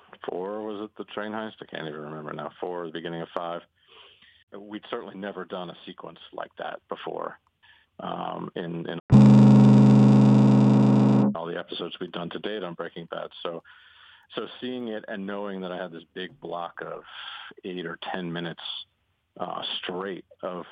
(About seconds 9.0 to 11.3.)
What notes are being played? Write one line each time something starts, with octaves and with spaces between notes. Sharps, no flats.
C3 G#3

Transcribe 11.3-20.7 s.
all the episodes we'd done to date on Breaking Bad. So, so seeing it and knowing that I had this big block of eight or 10 minutes uh, straight of,